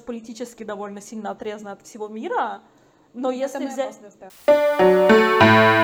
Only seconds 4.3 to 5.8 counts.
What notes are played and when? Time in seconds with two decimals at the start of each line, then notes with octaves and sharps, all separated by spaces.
4.48 D4
4.79 F#3
5.09 A3
5.40 A2